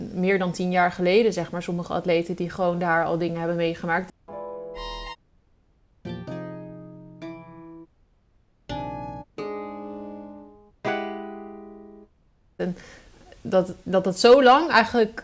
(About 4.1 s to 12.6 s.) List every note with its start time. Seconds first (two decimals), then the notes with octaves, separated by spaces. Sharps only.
4.28 E3 G#3 F4 D5
4.76 D#1 A#5 C6
6.05 E2 A#2 F3 G4 G5 A5
6.27 C3 F3 D#4 G#4
7.22 E3 D6
8.69 A#1 C3 D#3 D4 G#5
9.38 G#2 G#3 D4 G#4
10.85 G#3 E4 G4 A4 F#5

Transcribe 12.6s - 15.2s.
En dat dat het zo lang eigenlijk...